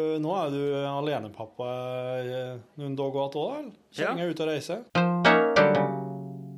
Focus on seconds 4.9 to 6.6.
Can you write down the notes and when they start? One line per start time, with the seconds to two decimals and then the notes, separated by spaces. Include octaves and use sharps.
4.95 F3 C5
5.25 A#3 C#4 D#4 C#5 E5 F#5
5.56 D3 F#3 G3 F#4 G4
5.75 C#3